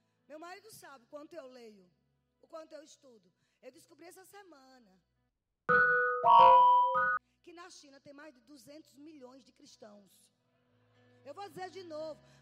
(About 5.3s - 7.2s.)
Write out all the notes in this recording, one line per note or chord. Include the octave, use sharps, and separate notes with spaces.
B4 D#6 E6 F#6
E5 F5 A#5 B5 C#6
C5 B5 G7
D#6 F#6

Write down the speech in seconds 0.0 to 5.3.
Meu marido sabe o quanto eu leio, o quanto eu estudo. Eu descobri essa semana